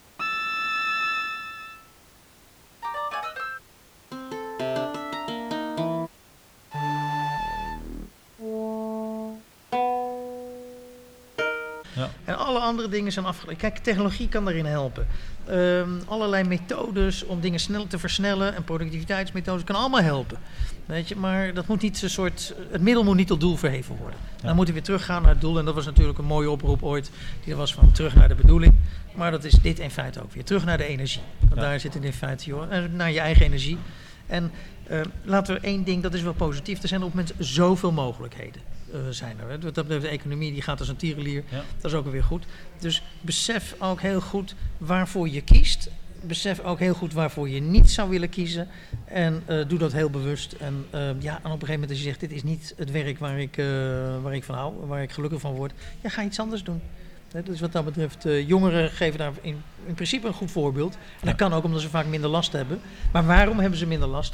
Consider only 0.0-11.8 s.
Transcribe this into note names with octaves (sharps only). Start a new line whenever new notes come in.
E6 A6
G4 A#5
D5 A#5
A3 F#4 D5 G#5
D#5 E6 F#6
C5 E6
C4
A4
C3
D4
E5
A#5
A#3
D#4
E3
D3 A5
D#1
A3
B3
D#4 A#4